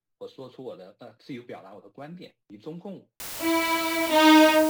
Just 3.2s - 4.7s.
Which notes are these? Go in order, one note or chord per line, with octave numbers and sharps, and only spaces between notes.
E4
D#4